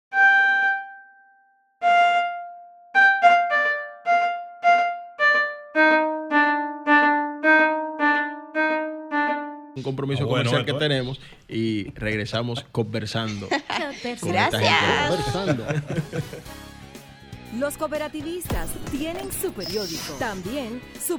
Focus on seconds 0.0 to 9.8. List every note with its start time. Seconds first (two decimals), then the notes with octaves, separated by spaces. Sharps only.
0.14 G5
1.83 F5
2.95 G5
3.23 F5
3.51 D5
4.07 F5
4.63 F5
5.19 D5
5.75 D#4
6.31 D4
6.87 D4
7.44 D#4
7.99 D4
8.55 D#4
9.12 D4